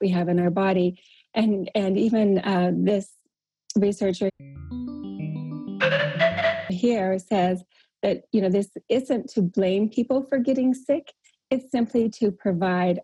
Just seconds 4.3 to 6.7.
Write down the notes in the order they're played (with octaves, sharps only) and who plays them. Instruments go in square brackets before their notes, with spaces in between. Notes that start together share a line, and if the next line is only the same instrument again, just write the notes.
[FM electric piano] C#3
E2
B3
D4
G3
D#3
B3
D4
G3
[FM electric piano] D#3 [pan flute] C5
[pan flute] C#5
[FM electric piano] D3 [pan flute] D5
[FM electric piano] F3
[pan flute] E5
[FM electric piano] G2
[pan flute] F5
E5